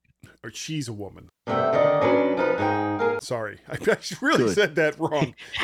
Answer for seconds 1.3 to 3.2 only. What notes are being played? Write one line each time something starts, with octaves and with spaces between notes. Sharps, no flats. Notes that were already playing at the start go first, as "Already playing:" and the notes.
G2 C3 A3 E5 F#5 G5
D3 D#3 D5 D#5
F#3 C#4 D4 B4
F3 D#4 B4
G#2 D#4 G#4 B4 G5
G#4 A#4 F5